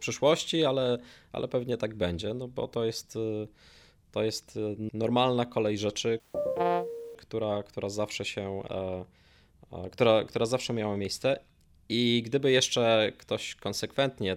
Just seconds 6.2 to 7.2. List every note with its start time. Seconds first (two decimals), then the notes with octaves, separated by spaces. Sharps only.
6.34 D5
6.46 C5
6.57 F3 A#4